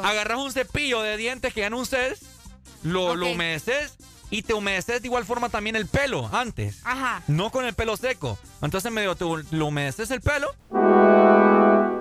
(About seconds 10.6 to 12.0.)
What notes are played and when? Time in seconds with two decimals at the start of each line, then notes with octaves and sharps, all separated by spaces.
10.73 G#3 A3 B3 E4 F#4 G4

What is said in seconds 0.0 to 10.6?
Agarras un cepillo de dientes que ya no uses, lo, lo humedeces y te humedeces de igual forma también el pelo antes. Ajá. No con el pelo seco. Entonces medio te lo humedeces el pelo.